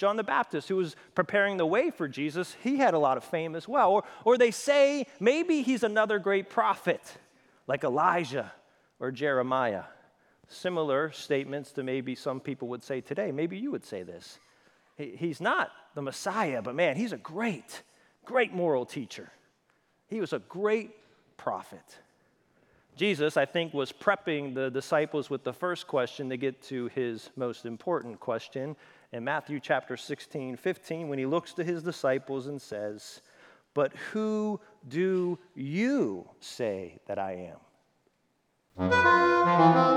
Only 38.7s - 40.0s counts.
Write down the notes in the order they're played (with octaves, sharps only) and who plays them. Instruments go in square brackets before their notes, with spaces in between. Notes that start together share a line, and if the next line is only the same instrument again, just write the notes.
[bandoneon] F#2
B4
F4
F3
E3
C4